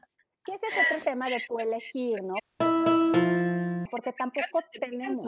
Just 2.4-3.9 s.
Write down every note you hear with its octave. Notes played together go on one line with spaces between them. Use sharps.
E4
E4
F3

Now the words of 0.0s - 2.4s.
Que ese es otro tema de tu elegir, ¿no?